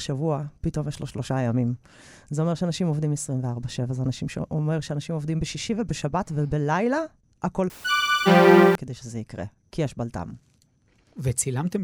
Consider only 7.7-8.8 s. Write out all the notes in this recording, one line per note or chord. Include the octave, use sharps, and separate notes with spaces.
D6 F#6
F3 G3 G4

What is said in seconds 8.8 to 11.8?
כדי שזה יקרה, כי יש בלטם. וצילמתם